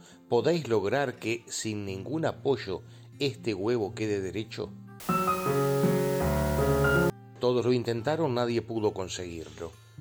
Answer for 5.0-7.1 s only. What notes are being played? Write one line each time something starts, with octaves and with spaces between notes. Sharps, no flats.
F#3 E6
D#6
C#3
F#3
D2
C#3
F6
F3